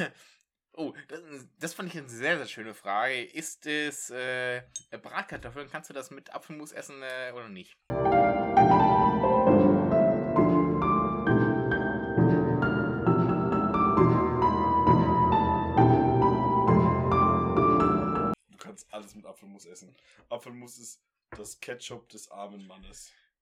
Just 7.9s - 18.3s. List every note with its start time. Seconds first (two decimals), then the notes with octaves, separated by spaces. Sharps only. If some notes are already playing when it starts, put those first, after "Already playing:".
Already playing: C2 C3 E3 D5
8.05 G5
8.12 F5
8.57 D2 C3 F3 G5
8.71 B5
8.80 A5
9.02 B5
9.23 C5
9.47 G1 G2 D3 F3 C5
9.91 E5
10.36 D2 D3 F3 C6
10.82 D6
11.27 D2 C3 E3 G6
11.71 G6
12.16 E1 E2 D3 F3
12.62 F6
13.06 E2 C3 F3 E6
13.29 E6
13.52 E6
13.74 D6
13.97 E2 B2 C6
14.42 B5
14.87 F1 E2 B2 B5
15.32 A5
15.76 E1 D2 C3 E3 G5
16.22 B5
16.67 F1 F2 C3 C6
17.12 D6
17.57 D2 D3 F3 D6
17.80 E6
18.15 E6